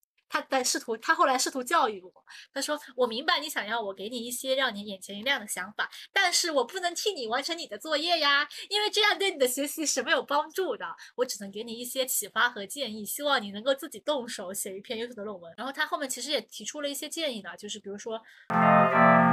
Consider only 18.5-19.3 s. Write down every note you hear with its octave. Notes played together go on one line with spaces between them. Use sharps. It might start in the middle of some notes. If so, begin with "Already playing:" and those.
Already playing: C3 F3 A3
D#5 F5
C3 F3 A#3 D5 E5